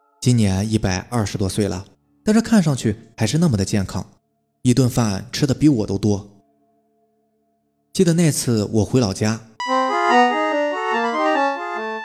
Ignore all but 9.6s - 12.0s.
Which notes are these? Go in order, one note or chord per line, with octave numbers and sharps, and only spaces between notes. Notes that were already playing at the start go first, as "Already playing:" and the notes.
Already playing: B5
C4
F4 G#4
B3 A#5
D#4 G#4
D4
F#4 A4
A#3 A5
B5
D#4 G4 C6
A#5
C#4 A5
F4 G#4
A3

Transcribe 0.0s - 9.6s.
今年一百二十多岁了，但是看上去还是那么的健康，一顿饭吃的比我都多。记得那次我回老家。